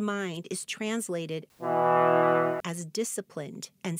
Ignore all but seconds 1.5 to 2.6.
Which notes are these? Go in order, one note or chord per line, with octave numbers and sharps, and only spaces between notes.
B2 E3